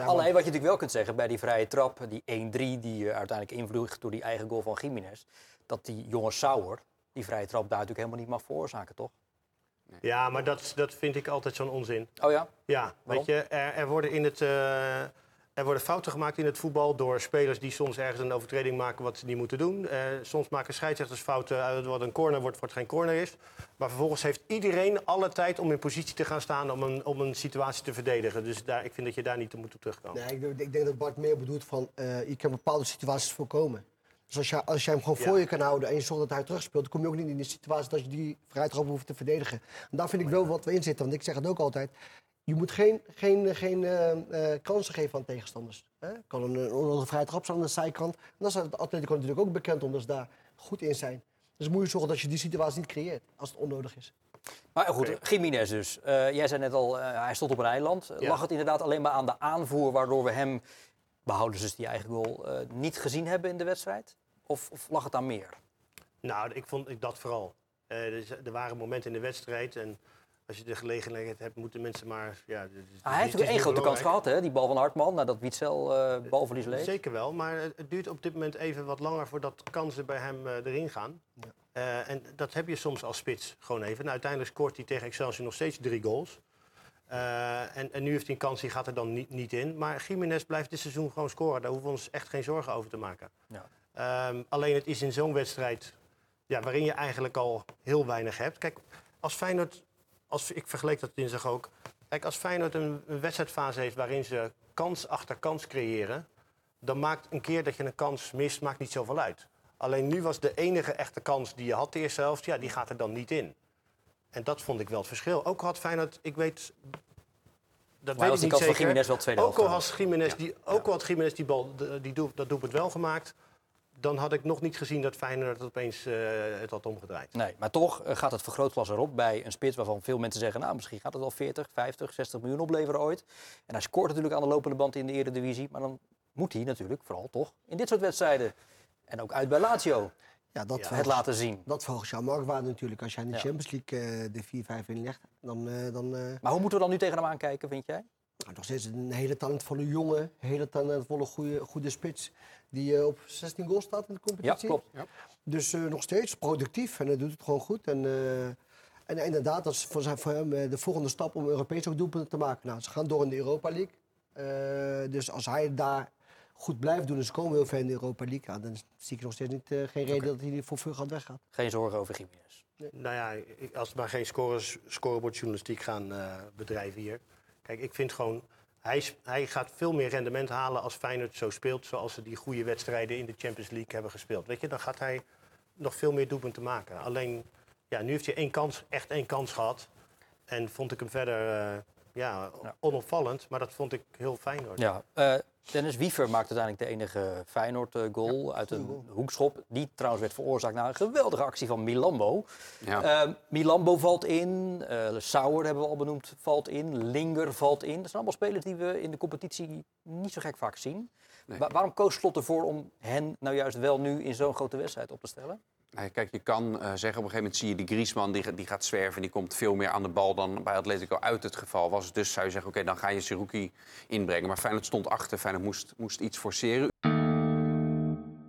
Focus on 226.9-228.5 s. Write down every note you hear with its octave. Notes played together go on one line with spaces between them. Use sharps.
D#2 A3